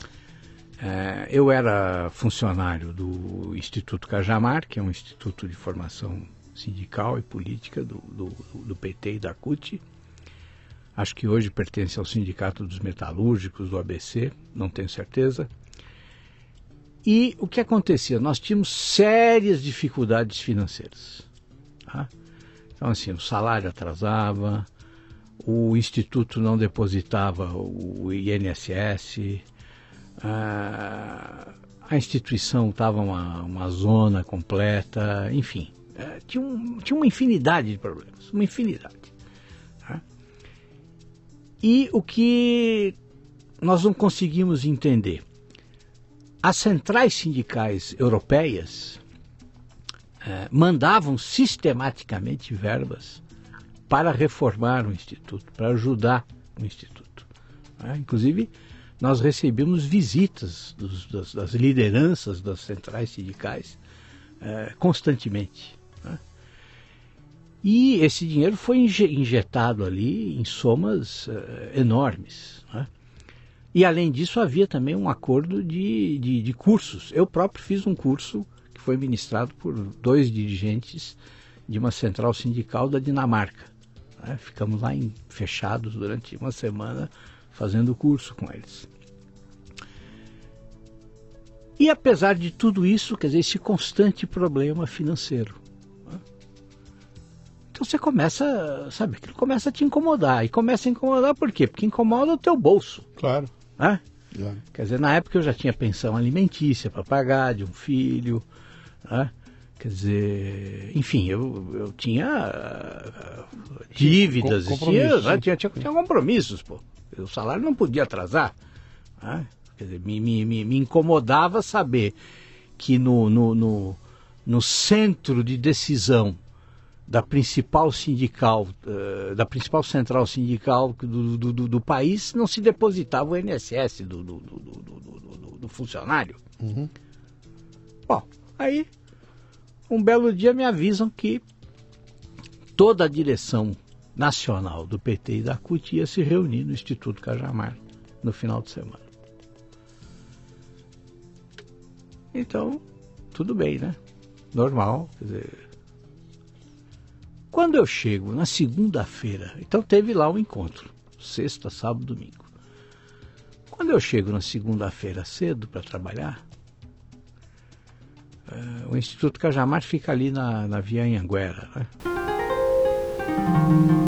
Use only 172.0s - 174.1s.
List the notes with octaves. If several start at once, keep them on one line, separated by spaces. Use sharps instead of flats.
F4
G4
G#4
A#4
C5
G#4
G4
D#4
G3
F3
D#3
D#3
F3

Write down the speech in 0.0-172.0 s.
É, eu era funcionário do Instituto Cajamar, que é um instituto de formação sindical e política do, do, do PT e da CUT. Acho que hoje pertence ao Sindicato dos Metalúrgicos do ABC, não tenho certeza. E o que acontecia? Nós tínhamos sérias dificuldades financeiras. tá? Então, assim, o salário atrasava, o instituto não depositava o INSS, a, a instituição estava uma, uma zona completa, enfim. eh, tinha, um- tinha uma infinidade de problemas, uma infinidade. E o que nós não conseguimos entender? As centrais sindicais europeias é, mandavam sistematicamente verbas para reformar o Instituto, para ajudar o Instituto. É, inclusive, nós recebemos visitas dos, das, das, lideranças das centrais sindicais é, constantemente. E esse dinheiro foi injetado ali em somas é, enormes. Né? E além disso, havia também um acordo de, de, de, cursos. Eu próprio fiz um curso que foi ministrado por dois dirigentes de uma central sindical da Dinamarca. Né? Ficamos lá em, fechados durante uma semana fazendo curso com eles. E apesar de tudo isso, quer dizer, esse constante problema financeiro. Então você começa, sabe, aquilo começa a te incomodar. E começa a incomodar por quê? Porque incomoda o teu bolso. Claro. Né? Quer dizer, na época eu já tinha pensão alimentícia para pagar de um filho. Né? Quer dizer, enfim, eu, eu tinha uh, dívidas, Com, tinha, né? tinha, tinha, tinha compromissos, pô o salário não podia atrasar. Né? Quer dizer, me, me, me incomodava saber que no, no, no, no centro de decisão da principal sindical, uh, da principal central sindical do, do, do, do, país, não se depositava o INSS do, do, do, do funcionário. Uhum. Bom, aí, um belo dia me avisam que toda a direção nacional do PT e da CUT ia se reunir no Instituto Cajamar no final de semana. Então, tudo bem, né? Normal, quer dizer. Quando eu chego na segunda-feira, então teve lá um encontro, sexta, sábado, domingo. Quando eu chego na segunda-feira cedo para trabalhar, uh, o Instituto Cajamar fica ali na, na Via Anhanguera, né?